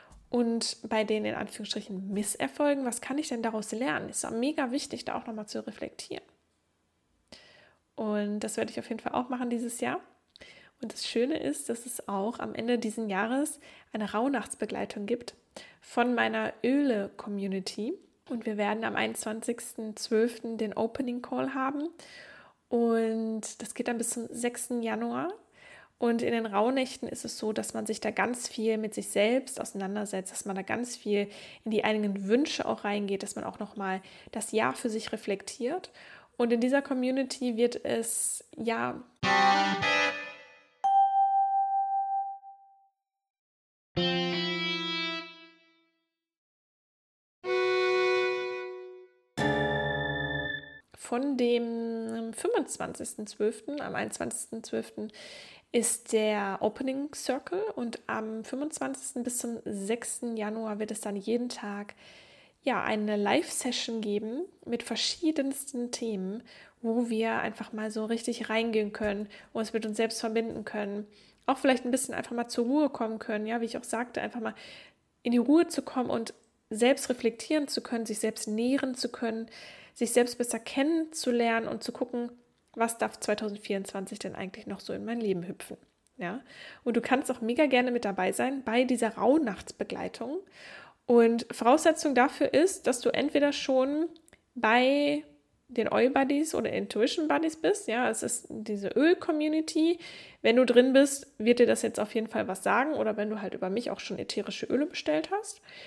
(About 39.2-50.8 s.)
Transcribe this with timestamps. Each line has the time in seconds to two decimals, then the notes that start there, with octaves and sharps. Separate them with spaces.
39.24 G3 C4 F#4 G4 G5 A5 D#6
39.53 D4 D#4
39.82 D4 B4 C5 E5 G#5 D#6
40.84 G5
43.97 F3 C4
44.33 E4
47.46 F#4 B4
49.38 D2 C#3 D4 A6